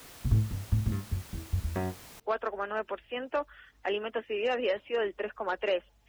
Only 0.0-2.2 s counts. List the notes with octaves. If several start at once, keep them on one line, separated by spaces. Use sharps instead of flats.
B2
A2
G2
A2
A2
G2
F#2
E2
F#2
E2
F#2